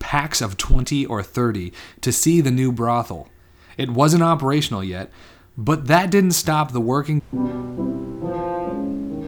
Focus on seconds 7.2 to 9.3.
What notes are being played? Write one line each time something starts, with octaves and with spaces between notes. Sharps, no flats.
B2 G3
G3 C4 E4
E3 F3
G#3 C#4
D#3